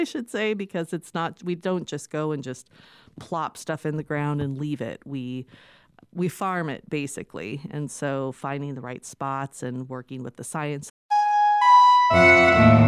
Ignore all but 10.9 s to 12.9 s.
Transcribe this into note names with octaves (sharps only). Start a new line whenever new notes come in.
G#5
B5
F2 E5 F#5
D#2 A2